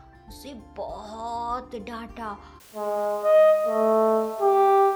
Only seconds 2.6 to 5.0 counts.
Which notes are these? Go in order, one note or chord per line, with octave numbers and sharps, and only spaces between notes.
G#3
D#5
A3
G4